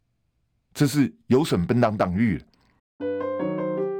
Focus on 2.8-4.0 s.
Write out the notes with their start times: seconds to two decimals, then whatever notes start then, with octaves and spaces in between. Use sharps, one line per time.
3.00 G2 B4
3.20 C5
3.39 D#3 F#3 C#5
3.58 C5
3.77 G4